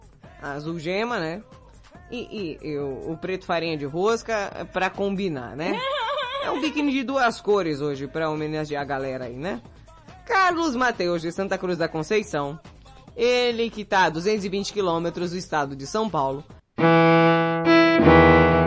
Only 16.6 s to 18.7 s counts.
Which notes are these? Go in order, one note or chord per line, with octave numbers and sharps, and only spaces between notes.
E3
E4
E2 D#3 E3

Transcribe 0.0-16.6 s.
Azul gema, né? E, e, e o, o preto farinha de rosca pra combinar, né? É um biquíni de duas cores hoje pra homenagear a galera aí, né? Carlos Mateus de Santa Cruz da Conceição. Ele que tá a 220 quilômetros do estado de São Paulo.